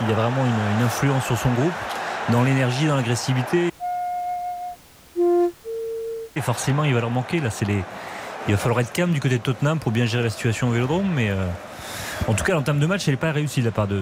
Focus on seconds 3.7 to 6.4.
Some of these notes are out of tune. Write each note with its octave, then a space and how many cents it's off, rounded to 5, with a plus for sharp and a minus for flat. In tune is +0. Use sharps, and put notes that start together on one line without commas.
F5 +40
F4 +0
A#4 -45